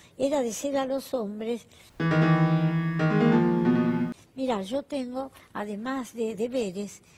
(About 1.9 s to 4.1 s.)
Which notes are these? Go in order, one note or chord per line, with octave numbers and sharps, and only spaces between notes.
E3
D#3
E3
D#3
G#3
A#3
F3
B2
B2
B2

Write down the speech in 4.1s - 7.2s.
Mira, yo tengo, además de deberes,